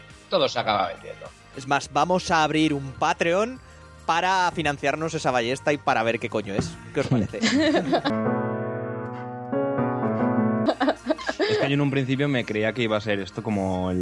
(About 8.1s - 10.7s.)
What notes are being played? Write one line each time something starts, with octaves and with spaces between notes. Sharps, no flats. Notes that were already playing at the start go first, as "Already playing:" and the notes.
Already playing: A2 A3
B2 B3
C#3 C#4
B2 B3
A2 A3
B2 B3
A2 A3